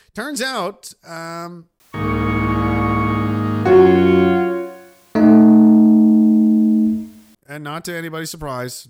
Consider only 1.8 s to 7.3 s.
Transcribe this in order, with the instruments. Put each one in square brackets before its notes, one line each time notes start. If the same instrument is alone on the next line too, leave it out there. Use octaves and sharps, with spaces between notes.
[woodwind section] C2 C#6 [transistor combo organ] G#2 D#3 A#3
[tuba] F#2 [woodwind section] F4 C#5 [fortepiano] F#4
[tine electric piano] A3 D#4